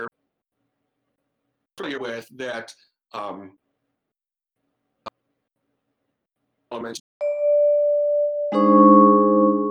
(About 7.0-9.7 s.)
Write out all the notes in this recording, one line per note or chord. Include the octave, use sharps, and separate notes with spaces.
D5
G#3 D4 D#4 G#4 C5 C#6